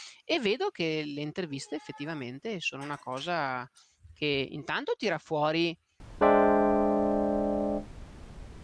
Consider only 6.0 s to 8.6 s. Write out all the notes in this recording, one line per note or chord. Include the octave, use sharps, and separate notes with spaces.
G#3 D4 C5 D5 E5 G5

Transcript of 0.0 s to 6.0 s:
E vedo che le interviste effettivamente sono una cosa che intanto tira fuori,